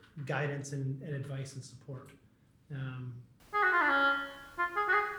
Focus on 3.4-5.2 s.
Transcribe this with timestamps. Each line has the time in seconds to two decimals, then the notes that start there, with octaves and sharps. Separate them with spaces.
3.54 G#4
3.63 F#4
3.73 F4
3.81 D4
3.90 C#4
4.59 F4
4.76 G#4
4.89 F#4
4.94 G#4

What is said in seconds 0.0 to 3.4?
guidance and, and advice and support. Um,